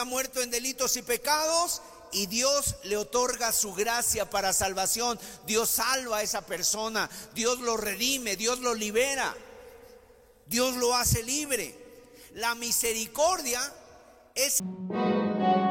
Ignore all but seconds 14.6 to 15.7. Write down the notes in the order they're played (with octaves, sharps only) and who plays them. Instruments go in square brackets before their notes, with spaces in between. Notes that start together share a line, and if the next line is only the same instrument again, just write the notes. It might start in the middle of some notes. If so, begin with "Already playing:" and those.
Already playing: [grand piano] F#3
[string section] F3 A#3 D#4 F#4 B4 [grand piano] G#3
[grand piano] G#3
A3
G#3
[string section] F3 G#3 C#4 F#4 [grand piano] G3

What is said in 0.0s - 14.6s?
muerto en delitos y pecados y Dios le otorga su gracia para salvación. Dios salva a esa persona, Dios lo redime, Dios lo libera. Dios lo hace libre. La misericordia es